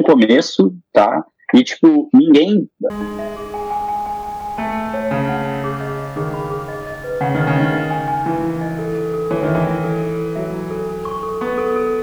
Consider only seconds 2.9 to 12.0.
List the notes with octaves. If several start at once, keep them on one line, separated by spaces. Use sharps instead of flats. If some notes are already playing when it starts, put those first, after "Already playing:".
Already playing: G#3
D#4
E5
G#4
G#5
G#5
G#5
G#5
G#5
G#5
A3 A5
A5
C#5
C#3 A5
F#5
A5
G#4
D#5
D#5
D#3 G#4
B5
G#4
D#5
D#5
B4
C#3 F#5
D#3 D#5
C#3
D#3 D#5
D#5
G#5
G#5
E3 E4
E4
D#5
A4
A4
A4
E3 C#5
D#3
E5
E3
E5
A4
A4
A4
F#3 E5
E4
A4
A4
C#6
A4
B3 C#6
A4
A4